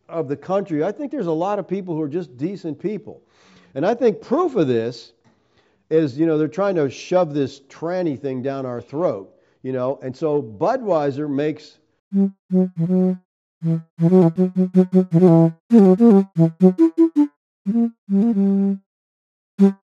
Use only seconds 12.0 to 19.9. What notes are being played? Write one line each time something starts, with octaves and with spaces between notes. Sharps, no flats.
G3
F#3
E3
F#3
E3
E3
F#3
E3
F#3
F#3
F#3
F#3
E3
F#3
E3
A#3
G3
F#3
A#3
G3
E3
F#3
E4
E4
D4
G3
A#3
G3
A#3
G3
G3